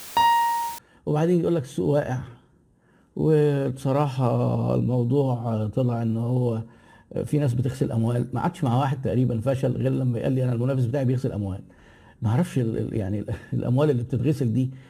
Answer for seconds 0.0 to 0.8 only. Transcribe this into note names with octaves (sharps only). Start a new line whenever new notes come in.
A#5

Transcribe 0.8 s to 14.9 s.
وبعدين يقول لك السوق واقع. وبصراحة الموضوع طلع ان هو في ناس بتغسل أموال. ما عادش مع واحد تقريبا فشل غير لما قال لي أنا المنافس بتاعي بيغسل أموال. ما أعرفش يعني ال- الأموال اللي بتتغسل دي